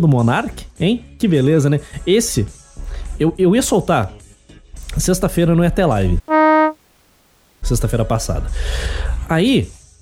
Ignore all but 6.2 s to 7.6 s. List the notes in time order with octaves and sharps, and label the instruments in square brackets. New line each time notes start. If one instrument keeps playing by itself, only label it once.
[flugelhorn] D#4